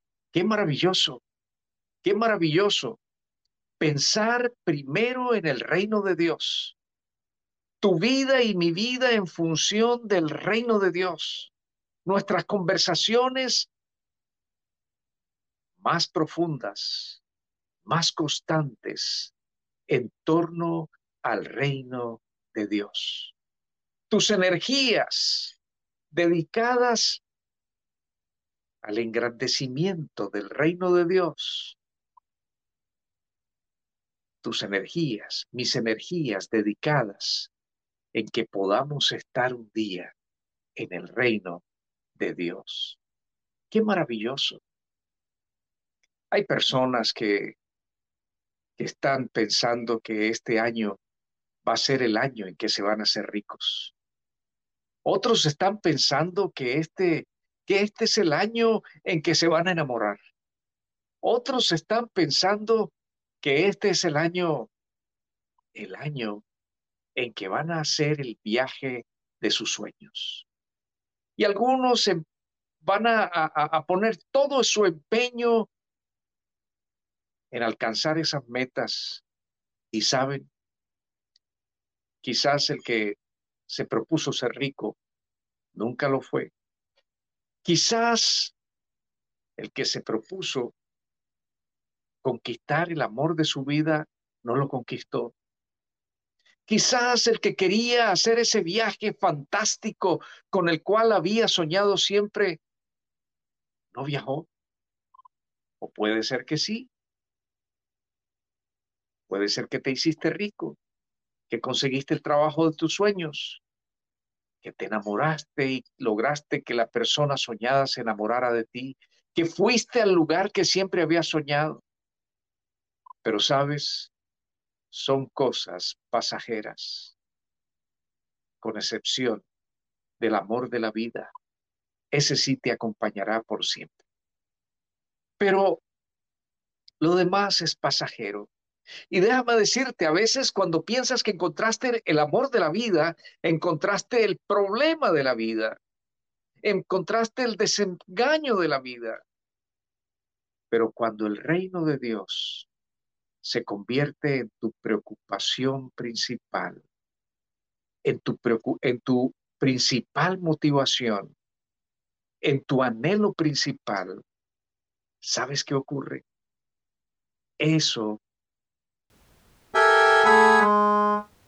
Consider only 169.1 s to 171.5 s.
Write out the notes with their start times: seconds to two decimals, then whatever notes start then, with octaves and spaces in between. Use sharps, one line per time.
169.75 G4 A4 A#4 E5 G5 G#5
170.25 A3 G#4 A4 F#5 G#5 B5
170.60 G#3